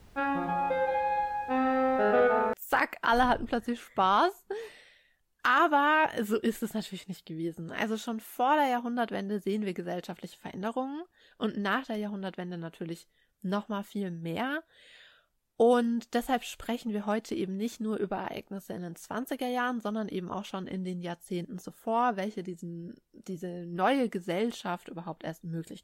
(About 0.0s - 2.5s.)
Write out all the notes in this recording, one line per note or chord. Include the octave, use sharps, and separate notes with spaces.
C#4
F3
G#5
C5
G#5
C4
G#3
B3
A3